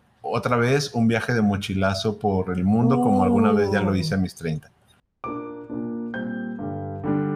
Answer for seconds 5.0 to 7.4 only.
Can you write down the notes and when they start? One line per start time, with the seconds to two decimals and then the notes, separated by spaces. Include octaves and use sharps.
5.24 A#2 A#3 D4 D6
5.70 A#2 A#3 D4
6.14 A#2 G3 C4 G6
6.59 G2 D3 G3
7.04 D3 G3 D4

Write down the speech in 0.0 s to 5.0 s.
otra vez un viaje de mochilazo por el mundo, como alguna vez ya lo hice a mis 30.